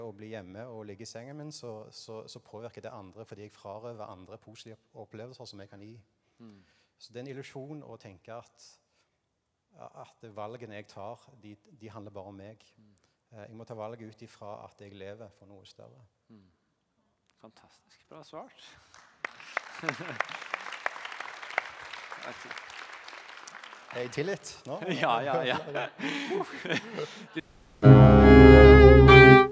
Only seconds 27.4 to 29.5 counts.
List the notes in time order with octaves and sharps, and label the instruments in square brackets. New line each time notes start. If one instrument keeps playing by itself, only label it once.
[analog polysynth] C#2 C3 [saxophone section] G#2
[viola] G#4
[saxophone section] G4